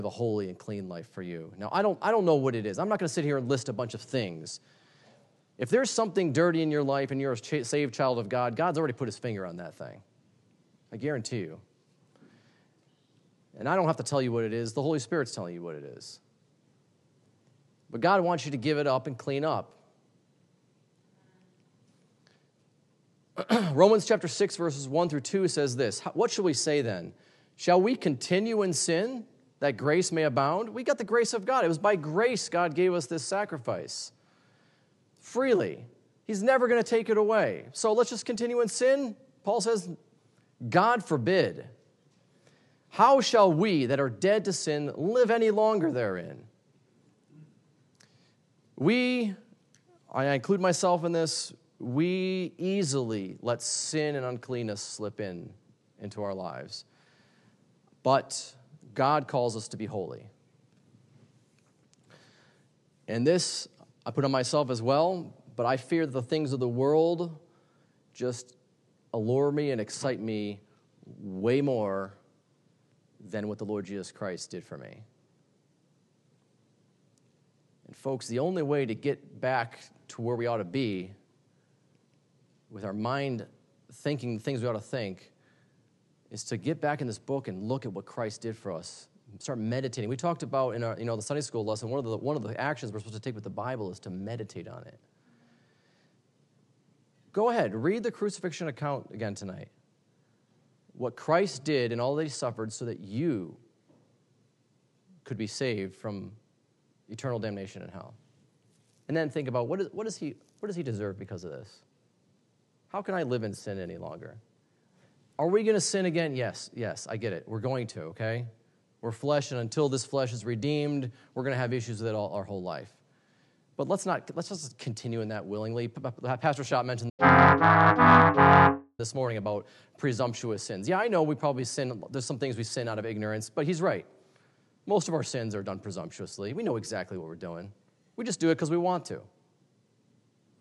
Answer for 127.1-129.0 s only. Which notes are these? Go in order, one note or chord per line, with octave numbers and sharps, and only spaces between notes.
F#2 C#3 F3 C4
G#2 E3
G2 E3 B3
F#2 C#3 F3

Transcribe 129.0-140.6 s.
this morning about presumptuous sins. Yeah, I know we probably sin. There's some things we sin out of ignorance, but he's right. Most of our sins are done presumptuously. We know exactly what we're doing. We just do it because we want to.